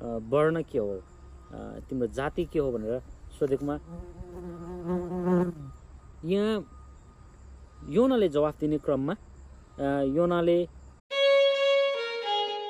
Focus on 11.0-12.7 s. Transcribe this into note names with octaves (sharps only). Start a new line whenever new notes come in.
C#5
C#5
A#4
G#4